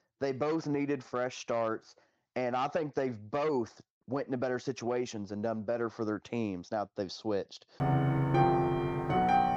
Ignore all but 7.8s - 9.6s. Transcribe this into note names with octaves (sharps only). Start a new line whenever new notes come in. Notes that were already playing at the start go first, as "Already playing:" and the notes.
Already playing: F#1 E2 C3 E3 F#5
G1 F2 C3 F3 G5
B1 B2 F#3 F#5
G5